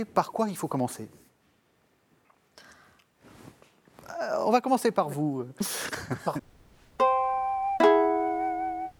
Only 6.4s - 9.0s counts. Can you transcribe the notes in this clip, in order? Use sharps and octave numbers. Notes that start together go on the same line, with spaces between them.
C5 G5
E4 G#4 F#5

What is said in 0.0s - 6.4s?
Par quoi il faut commencer? On va commencer par vous. Par